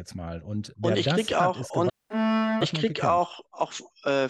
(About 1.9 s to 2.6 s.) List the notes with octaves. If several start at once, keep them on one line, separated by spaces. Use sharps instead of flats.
A3